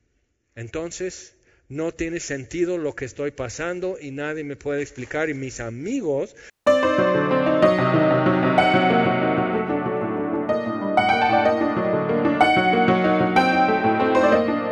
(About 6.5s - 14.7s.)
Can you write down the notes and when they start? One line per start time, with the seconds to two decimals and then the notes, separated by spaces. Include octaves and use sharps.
6.66 C4 D5
6.83 D#4 C5
6.98 F#3
7.15 D3
7.31 C4
7.46 D#4
7.62 F#3 D#5
7.78 C3
7.94 D#3
8.11 C3
8.26 F#3
8.43 C3
8.58 D#4 F#5
8.74 F#3
8.90 A#3
9.06 F#3
9.22 D#4
9.38 F#3
9.54 A3
9.69 D4
9.86 F#3
10.01 A2
10.18 A3
10.33 D4
10.49 A#3 D#5
10.66 A2
10.81 G3
10.97 A2 F#5
11.09 G5
11.13 A#3
11.22 A5
11.29 A2 D5
11.45 A#3 D#5
11.61 D4
11.77 F#3
11.93 D3
12.09 A#3
12.25 D4
12.41 D#4 F#5
12.56 F#3
12.73 A#3
12.88 F#3
13.04 D#4
13.20 F#3
13.36 C4 G5
13.52 D#4
13.68 A3
13.84 A2
14.00 C4
14.15 D#4 C5
14.23 D5
14.32 A#3 D#5
14.48 D4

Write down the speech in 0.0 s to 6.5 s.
Entonces no tiene sentido lo que estoy pasando y nadie me puede explicar y mis amigos